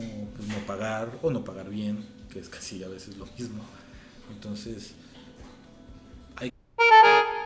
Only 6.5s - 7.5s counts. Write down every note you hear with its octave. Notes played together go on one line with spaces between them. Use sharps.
A#4
A4
G#4 A#4